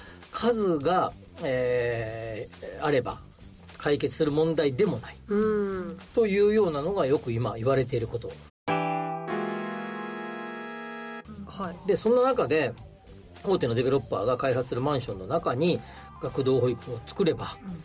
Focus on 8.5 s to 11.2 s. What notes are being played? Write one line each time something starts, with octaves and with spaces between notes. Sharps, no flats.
E3 D4 G4 E7
G#3 A#3 F4 F#4 G#4 E5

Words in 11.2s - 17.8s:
はい。でそんな中で大手のデベロッパーが開発するマンションの中に学童保育を作れば、